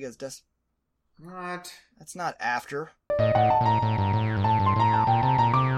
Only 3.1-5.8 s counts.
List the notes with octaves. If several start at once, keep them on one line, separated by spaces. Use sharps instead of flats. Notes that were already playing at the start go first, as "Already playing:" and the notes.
Already playing: D5
A2 D#5
A2 F#5
A5
A#2
A2 A#5
A2
G2
A2
G2
A2 A5
G2
C6
A2 A#5
A5
A#2 G5
C3 A5
A#2 A#5
C3 D6